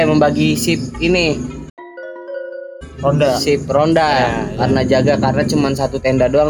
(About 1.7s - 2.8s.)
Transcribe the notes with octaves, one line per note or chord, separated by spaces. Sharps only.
F4 F5
C5
D#5
F4
C#5
C5
C5